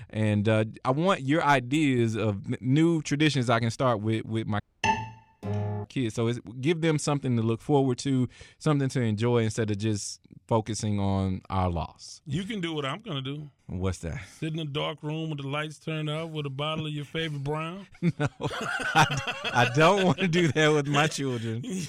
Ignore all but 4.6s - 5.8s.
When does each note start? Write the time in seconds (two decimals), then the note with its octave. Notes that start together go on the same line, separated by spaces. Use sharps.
4.84 A5
5.43 G#2 F3 G#3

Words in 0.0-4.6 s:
And uh, I want your ideas of new traditions I can start with with my